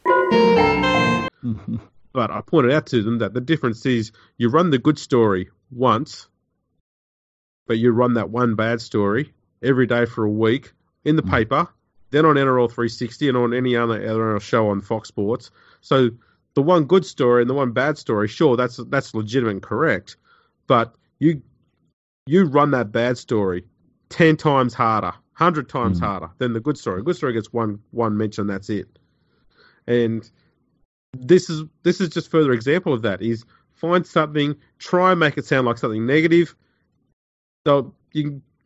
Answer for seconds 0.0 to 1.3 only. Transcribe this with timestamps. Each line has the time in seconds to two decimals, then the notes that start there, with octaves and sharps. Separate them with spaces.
0.06 F4 F#4 C5
0.31 F#3 A3 A#4
0.56 C2 F#2 D4 A4 G5 A#5
0.83 C5
0.95 A#2 E3 F#5
1.11 F#1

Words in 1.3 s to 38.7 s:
Mm-hmm. But I pointed out to them that the difference is you run the good story once but you run that one bad story every day for a week in the mm. paper, then on NRL 360 and on any other NRL show on Fox Sports. So the one good story and the one bad story, sure, that's that's legitimate and correct, but you you run that bad story ten times harder, hundred times mm. harder than the good story. good story gets one one mention, that's it. And this is this is just further example of that. Is find something, try and make it sound like something negative, they'll you can